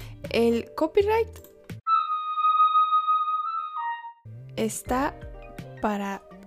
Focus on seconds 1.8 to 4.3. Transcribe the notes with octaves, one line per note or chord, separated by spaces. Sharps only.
E6
D#6
E6
D#6
A#5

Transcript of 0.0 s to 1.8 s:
el copyright